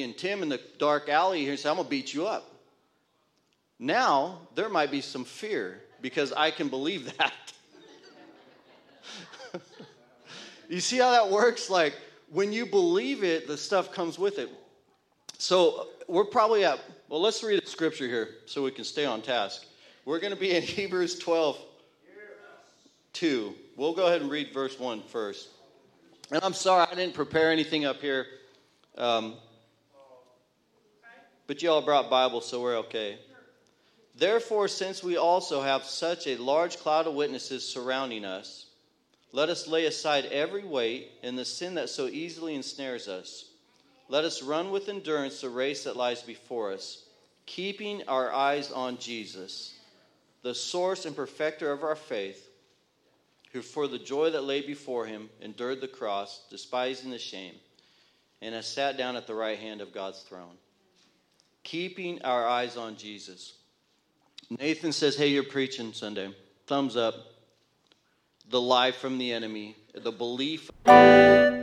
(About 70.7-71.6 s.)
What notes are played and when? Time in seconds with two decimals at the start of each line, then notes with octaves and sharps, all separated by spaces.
70.88 A1 B3 G4 D5 F#5 B5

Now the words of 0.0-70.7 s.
and Tim in the dark alley here and say, "I'm gonna beat you up." Now there might be some fear because I can believe that. you see how that works? Like when you believe it, the stuff comes with it. So we're probably at, well, let's read a scripture here so we can stay on task. We're going to be in Hebrews 12, 2. We'll go ahead and read verse 1 first. And I'm sorry, I didn't prepare anything up here. Um, but you all brought Bibles, so we're okay. Therefore, since we also have such a large cloud of witnesses surrounding us, let us lay aside every weight and the sin that so easily ensnares us. Let us run with endurance the race that lies before us, keeping our eyes on Jesus, the source and perfecter of our faith who for the joy that lay before him endured the cross, despising the shame, and has sat down at the right hand of God's throne. Keeping our eyes on Jesus. Nathan says, Hey, you're preaching Sunday. Thumbs up. The lie from the enemy, the belief